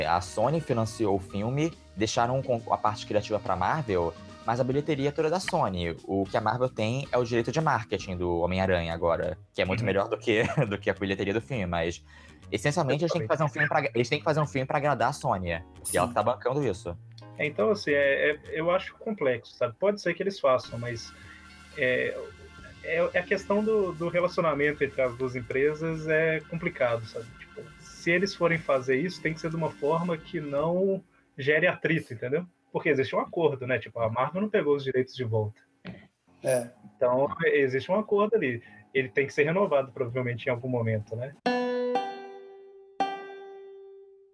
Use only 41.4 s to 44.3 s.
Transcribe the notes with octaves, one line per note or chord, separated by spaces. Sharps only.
B3
G4
G4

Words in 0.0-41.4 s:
A Sony financiou o filme, deixaram a parte criativa pra Marvel, mas a bilheteria é toda da Sony. O que a Marvel tem é o direito de marketing do Homem-Aranha agora, que é muito Uhum. melhor do que, do que a bilheteria do filme, mas essencialmente eles têm que fazer um filme para eles têm que fazer um filme para agradar a Sony. E ela tá bancando isso. Então, assim, é, é- eu acho complexo, sabe? Pode ser que eles façam, mas é, é, é a questão do, do relacionamento entre as duas empresas é complicado, sabe? Tipo, se eles forem fazer isso, tem que ser de uma forma que não gere atrito, entendeu? Porque existe um acordo, né? Tipo, a Marvel não pegou os direitos de volta. É, Então, existe um acordo ali. Ele tem que ser renovado, provavelmente, em algum momento, né?